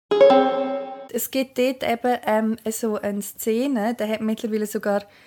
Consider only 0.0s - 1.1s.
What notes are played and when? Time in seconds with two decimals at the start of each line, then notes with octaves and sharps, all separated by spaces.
0.11 G#4
0.21 C#5
0.30 C4